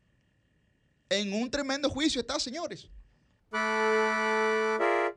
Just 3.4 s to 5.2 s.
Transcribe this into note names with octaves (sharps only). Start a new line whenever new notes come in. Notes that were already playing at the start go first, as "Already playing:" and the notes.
A3 A4 B5 D6 F#6
F4 G#4 A#4 D5 E5